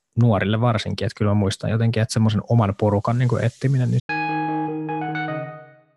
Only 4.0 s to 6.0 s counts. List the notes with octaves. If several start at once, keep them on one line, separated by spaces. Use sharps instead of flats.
D#3 G#5
D#3
D#3
D#3
D#3 G#5
F#5
D#3
F#5
C#3 D#5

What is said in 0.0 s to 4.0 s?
nuorille varsinkin, että kyllä mä muistan jotenkin, että semmoisen oman porukan niin kuin etsiminen, niin